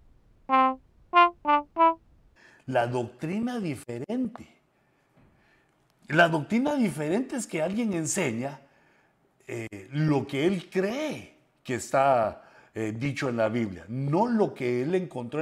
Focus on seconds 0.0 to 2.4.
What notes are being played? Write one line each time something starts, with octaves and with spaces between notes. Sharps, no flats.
C4
F4
D4
E4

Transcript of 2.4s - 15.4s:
la doctrina diferente. La doctrina diferente es que alguien enseña eh, lo que él cree que está eh, dicho en la Biblia, no lo que él encontró